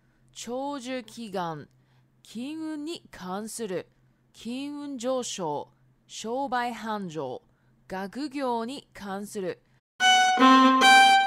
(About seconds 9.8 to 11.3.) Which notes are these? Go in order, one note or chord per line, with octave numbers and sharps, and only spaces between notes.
F#5
C4
G5